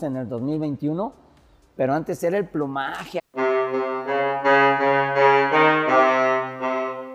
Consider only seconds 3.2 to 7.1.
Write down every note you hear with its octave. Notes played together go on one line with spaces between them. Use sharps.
C3
C3
C#3
C#3
C#3
C#3
D#3
C3
C3